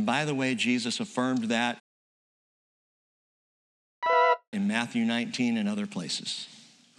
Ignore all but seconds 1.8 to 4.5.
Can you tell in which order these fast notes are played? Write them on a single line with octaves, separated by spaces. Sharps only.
B5 E5 B4 F5